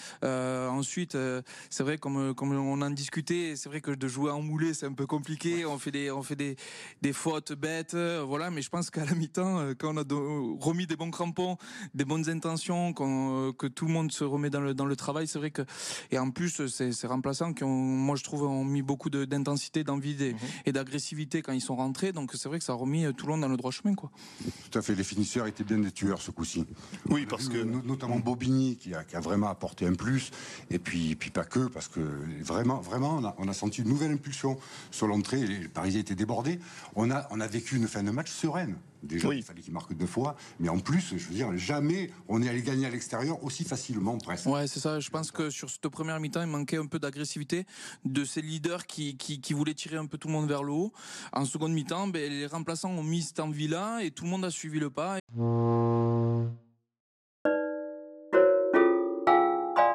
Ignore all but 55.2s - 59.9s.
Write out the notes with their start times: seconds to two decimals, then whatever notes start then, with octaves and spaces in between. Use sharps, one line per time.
55.31 A#2
57.45 D#4 B4 D5
58.33 E4 F#4 A#4 C5 C#5
58.73 C#4 E4 F4 G#4 A4 D#6
59.27 F4 G#4 F5 G5 G#5 E6
59.76 D5 F5 G#5 B5 C6 D#6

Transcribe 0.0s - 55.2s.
Euh, ensuite, euh, c'est vrai comme comme on en discutait, c'est vrai que de jouer en moulé c'est un peu compliqué. On fait des on fait des des fautes bêtes, euh, voilà. Mais je pense qu'à la mi-temps, euh, quand on a de, remis des bons crampons, des bonnes intentions, quand, que tout le monde se remet dans le dans le travail, c'est vrai que et en plus ces, ces remplaçants qui ont, moi je trouve, ont mis beaucoup d'intensité, d'envie mmh. et d'agressivité quand ils sont rentrés. Donc c'est vrai que ça a remis tout le monde dans le droit chemin, quoi. Tout à fait. Les finisseurs étaient bien des tueurs ce coup-ci. Oui, parce que notamment Bobigny qui a, qui a vraiment apporté un plus et puis, pas que, parce que vraiment, vraiment, on a, senti une nouvelle impulsion sur l'entrée. Les Parisiens étaient débordés. On a vécu une fin de match sereine. Déjà, oui. il fallait qu'il marque deux fois. Mais en plus, je veux dire, jamais on est allé gagner à l'extérieur aussi facilement, presque. Ouais, c'est ça. Je pense que sur cette première mi-temps, il manquait un peu d'agressivité de ces leaders qui, qui, qui, voulaient tirer un peu tout le monde vers le haut. En seconde mi-temps, ben, les remplaçants ont mis cette envie-là et tout le monde a suivi le pas.